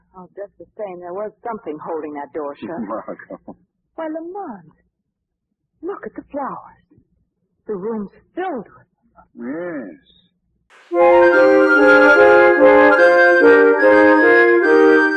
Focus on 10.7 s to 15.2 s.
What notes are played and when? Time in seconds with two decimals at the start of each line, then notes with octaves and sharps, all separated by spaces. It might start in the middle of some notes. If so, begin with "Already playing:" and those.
10.91 F4 C5
11.01 G#5
11.11 A#5
11.22 G6
11.32 D#4 G4 C5 F6
11.73 D4 G#4 C5
12.14 F4 G#4 C5
12.55 D4 G#4 C5
12.91 F6
12.97 F4 C5 G6
13.38 D4 G4 A#4
13.79 D#4 G#4 C5 G#6
13.92 G6
14.06 G#6
14.21 F4 A#4
14.62 D#4 G4 A#4 G6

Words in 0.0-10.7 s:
Oh, just the same, there was something holding that door shut. Margot. Why, Lamont, look at the flowers. The room's filled with them. Yes.